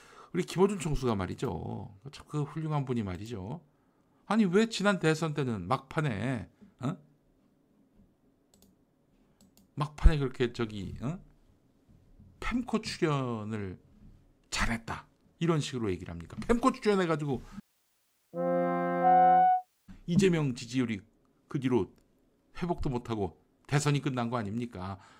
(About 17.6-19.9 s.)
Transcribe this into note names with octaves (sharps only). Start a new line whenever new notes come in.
F3 C4
F#5